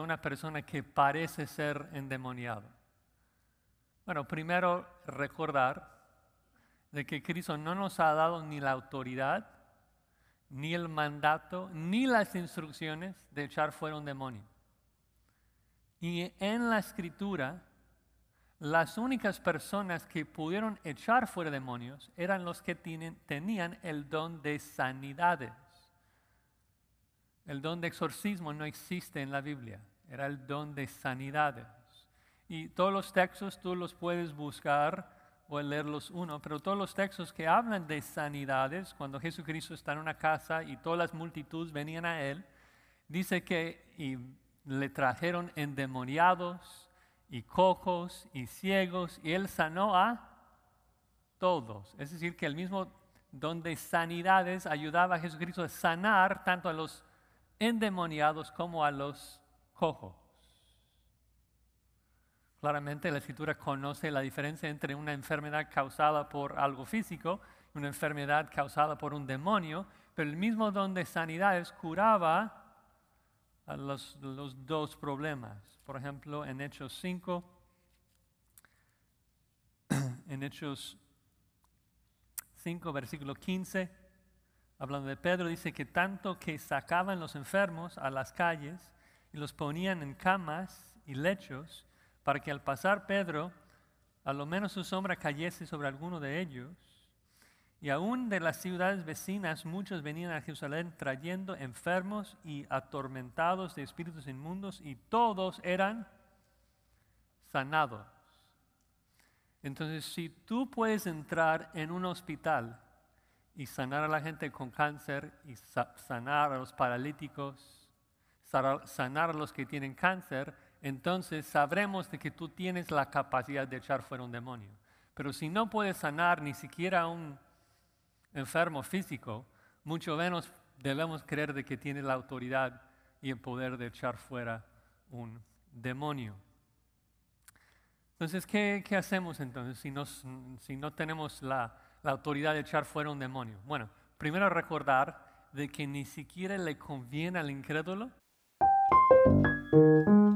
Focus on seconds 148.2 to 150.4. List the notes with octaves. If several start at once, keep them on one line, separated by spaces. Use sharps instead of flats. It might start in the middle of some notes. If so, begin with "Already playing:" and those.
G5
C6
C5
G1
G#6
D#3
G#3